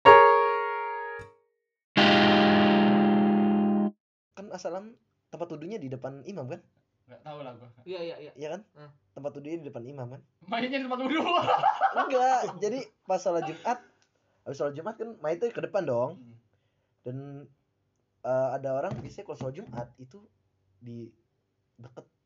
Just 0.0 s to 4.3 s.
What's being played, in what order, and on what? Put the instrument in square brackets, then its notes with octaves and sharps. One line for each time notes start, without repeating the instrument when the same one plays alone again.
[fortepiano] G#4 A#4 C#5 A#5
[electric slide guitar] G#3 D#4 F4 G4